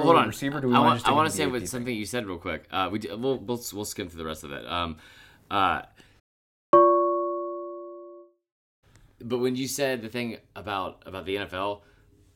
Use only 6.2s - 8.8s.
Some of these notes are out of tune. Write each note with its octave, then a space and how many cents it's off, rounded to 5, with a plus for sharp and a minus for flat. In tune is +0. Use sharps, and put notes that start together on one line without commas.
F4 +0 D5 -25 C#6 +0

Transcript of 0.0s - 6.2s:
hold on. receiver? Do we I want I want to say with something you said real quick. Uh, we do, we'll, we'll we'll skim through the rest of it. Um, uh,